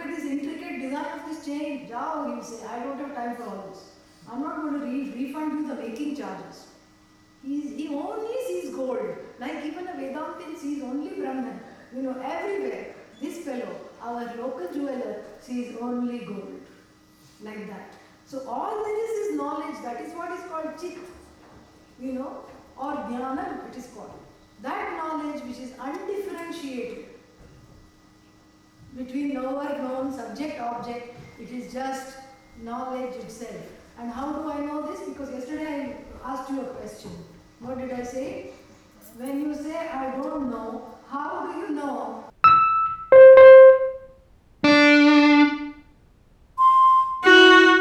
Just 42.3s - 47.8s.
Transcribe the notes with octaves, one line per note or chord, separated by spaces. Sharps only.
E6
C5
C5
D4
C6
E4 F#4